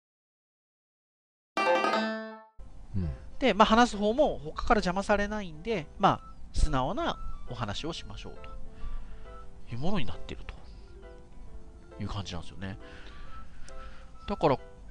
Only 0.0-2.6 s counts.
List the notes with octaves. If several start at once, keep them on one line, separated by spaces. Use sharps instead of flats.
G4
F3
G4
G#4
A3